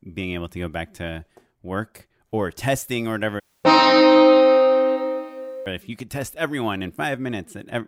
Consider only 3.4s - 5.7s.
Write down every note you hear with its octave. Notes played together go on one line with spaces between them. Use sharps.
C4 D#4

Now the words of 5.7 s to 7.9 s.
If you could test everyone in five minutes at